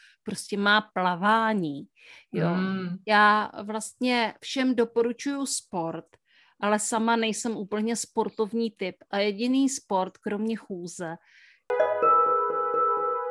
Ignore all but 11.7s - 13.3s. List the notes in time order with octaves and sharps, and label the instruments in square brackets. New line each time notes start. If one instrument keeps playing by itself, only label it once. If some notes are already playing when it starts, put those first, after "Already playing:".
Already playing: [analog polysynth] G#4 B4 [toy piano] F#5
[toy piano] D#5
A#4
A#4
A#4
A#4
A#4